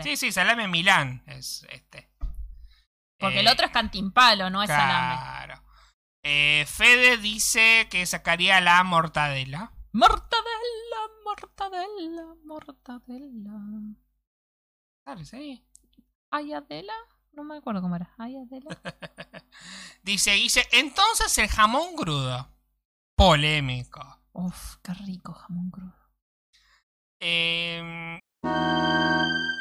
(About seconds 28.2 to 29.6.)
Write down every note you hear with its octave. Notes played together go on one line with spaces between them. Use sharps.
E2 D#4 F#4 G6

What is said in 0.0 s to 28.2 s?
Sí, sí, salame Milán es este. Porque Eh, el otro es cantimpalo, no es salame. Claro. Eh, Fede dice que sacaría la mortadela. Mortadela, mortadela, mortadela. Dale, sí. ¿Ay, Adela? No me acuerdo cómo era. ¿Ay, Adela? Dice Guille, entonces el jamón crudo. Polémico. Uf, qué rico jamón crudo. Eh,